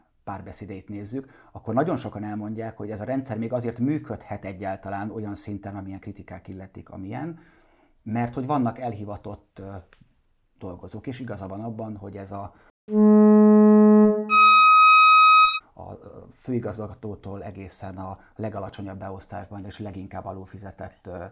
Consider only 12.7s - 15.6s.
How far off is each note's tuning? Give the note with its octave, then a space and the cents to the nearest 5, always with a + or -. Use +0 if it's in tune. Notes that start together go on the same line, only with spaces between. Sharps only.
G#3 +35
D#6 +30